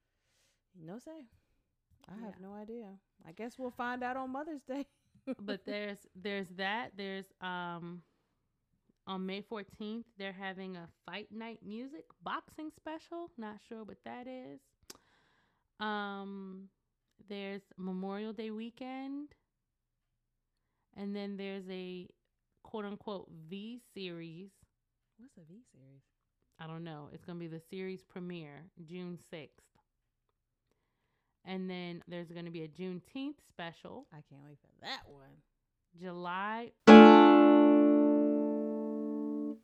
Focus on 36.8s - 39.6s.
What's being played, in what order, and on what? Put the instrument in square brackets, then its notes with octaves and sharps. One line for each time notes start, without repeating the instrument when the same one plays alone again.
[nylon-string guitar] A3 D4 F4 D5 G#5